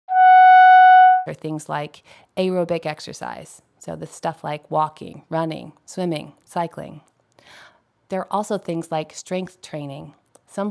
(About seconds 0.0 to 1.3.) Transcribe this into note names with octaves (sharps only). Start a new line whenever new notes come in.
F#5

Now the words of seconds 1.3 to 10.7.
are things like aerobic exercise, so the stuff like walking, running, swimming, cycling. There are also things like strength training, some